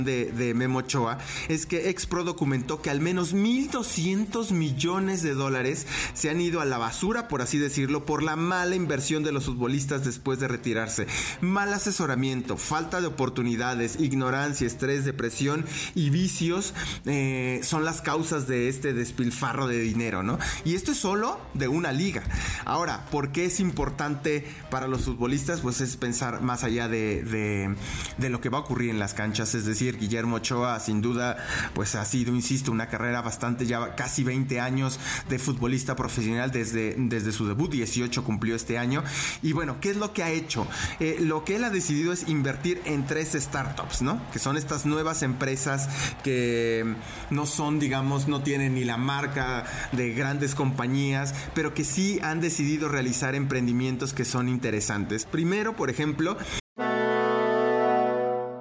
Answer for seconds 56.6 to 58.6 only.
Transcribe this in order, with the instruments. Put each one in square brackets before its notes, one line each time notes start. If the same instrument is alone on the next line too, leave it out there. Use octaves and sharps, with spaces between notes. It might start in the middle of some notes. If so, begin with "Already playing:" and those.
[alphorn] B2 [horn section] A3 B3